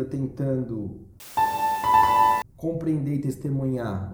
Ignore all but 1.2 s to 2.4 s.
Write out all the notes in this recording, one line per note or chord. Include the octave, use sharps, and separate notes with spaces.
A5
B5
A5
B5